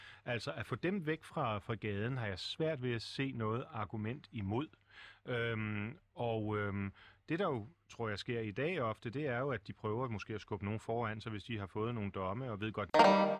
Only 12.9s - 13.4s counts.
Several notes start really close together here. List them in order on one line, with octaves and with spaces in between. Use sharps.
D#3 A#3 G3